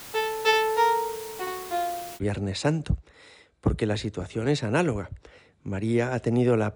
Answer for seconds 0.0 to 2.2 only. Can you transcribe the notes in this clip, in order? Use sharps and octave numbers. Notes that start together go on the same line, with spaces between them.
A4
A4
A#4
F#4
F4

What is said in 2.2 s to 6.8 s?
Viernes Santo, porque la situación es análoga. María ha tenido la